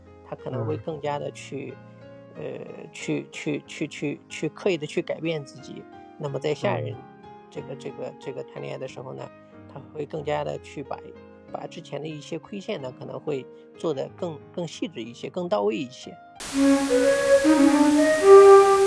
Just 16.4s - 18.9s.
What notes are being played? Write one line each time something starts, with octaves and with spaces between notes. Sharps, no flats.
C#4
B4
C#5
D#4
C#4
D4
D#5
G4